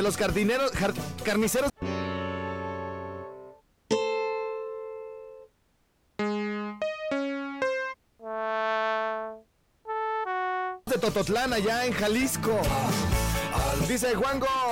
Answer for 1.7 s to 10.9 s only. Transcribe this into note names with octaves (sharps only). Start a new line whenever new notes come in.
F#2 C3 G3 A4 C#5
A4 C5
G#3
D#5
C#4
C5
A3
A4
F#4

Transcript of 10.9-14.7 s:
de Tototlán, allá en Jalisco. Dice Juango,